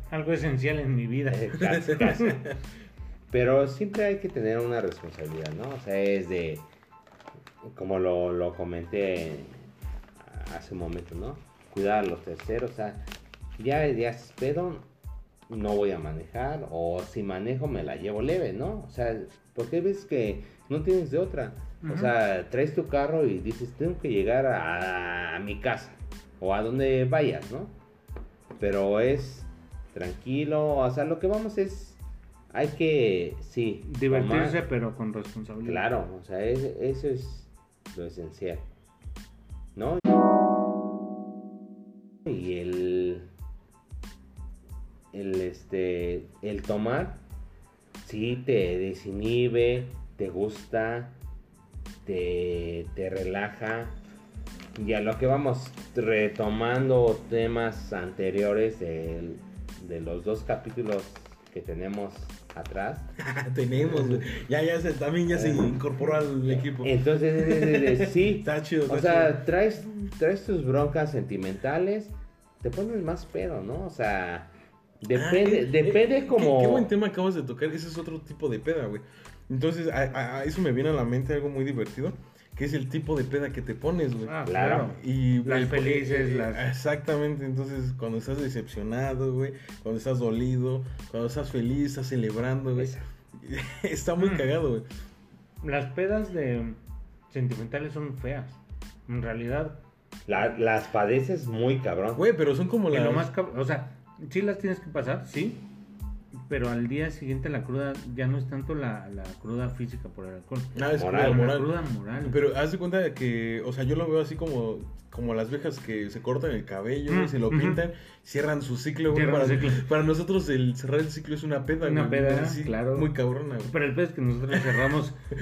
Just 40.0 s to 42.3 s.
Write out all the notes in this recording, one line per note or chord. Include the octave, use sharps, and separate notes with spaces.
G3 G#3 B3 D#4 E4 F#4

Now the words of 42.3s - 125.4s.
Y el, el, este, el tomar, sí, te desinhibe, te gusta, te, te relaja, y a lo que vamos retomando temas anteriores del- de los dos capítulos que tenemos atrás. Tenemos, güey. Ya, ya se, también ya se incorporó al equipo. Entonces, sí. Está chido, está O sea, chido. traes, traes tus broncas sentimentales, te pones más pedo, ¿no? O sea, depende, Ah, eh, depende eh, como... Qué, qué buen tema acabas de tocar. Ese es otro tipo de peda, güey. Entonces, a, eso me viene a la mente algo muy divertido. Que es el tipo de peda que te pones, güey. Ah, Claro. Y Las el- felices, eh, las- Exactamente, entonces cuando estás decepcionado, güey, cuando estás dolido, cuando estás feliz, estás celebrando, güey. Está muy Mm. cagado, güey. Las pedas de sentimentales son feas. En realidad, La- las padeces muy cabrón. Güey, pero son como las... lo más cab- o sea, sí las tienes que pasar, sí, pero al día siguiente la cruda ya no es tanto la, la cruda física por el alcohol. Ah, es Moral. la moral. cruda moral. Pero haz de cuenta de que, o sea, yo lo veo así como, como las viejas que se cortan el cabello, Mm, se lo pintan, cierran su ciclo. Cierran Para, su ciclo. para nosotros el cerrar el ciclo es una peda, Una güey. peda, Así, claro. Muy cabrona, güey. Pero el pez es que nosotros cerramos